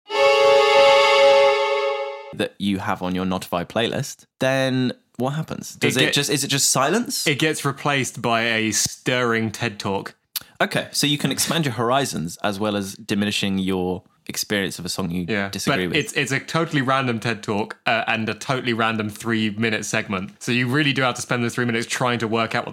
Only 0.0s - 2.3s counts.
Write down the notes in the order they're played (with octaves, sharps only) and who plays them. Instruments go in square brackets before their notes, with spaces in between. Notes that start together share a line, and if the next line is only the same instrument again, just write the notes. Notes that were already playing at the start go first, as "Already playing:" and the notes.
[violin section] G#4 A4 C#5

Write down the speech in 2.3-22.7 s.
that you have on your Notify playlist, then what happens? Does It it, get- just is it just silence? It gets replaced by a stirring TED talk. okay, so you can expand your horizons as well as diminishing your experience of a song you Yeah, disagree but with. it's it's a totally random TED talk uh, and a totally random three minute segment. So you really do have to spend those three minutes trying to work out what